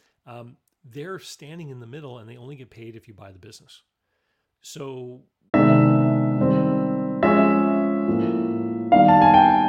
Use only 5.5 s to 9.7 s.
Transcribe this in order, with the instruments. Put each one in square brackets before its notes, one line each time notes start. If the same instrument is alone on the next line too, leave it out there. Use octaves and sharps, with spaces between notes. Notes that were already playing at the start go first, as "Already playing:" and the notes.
[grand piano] C3 D#3 G#3 B3 D4 E5
D#3 G3 C4
F3 G#3 C#4 E5
A2 F3 A#3
D#3 G3 B3 D4 F5
A5
G#5
G5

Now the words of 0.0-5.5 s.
um, they're standing in the middle and they only get paid if you buy the business. So,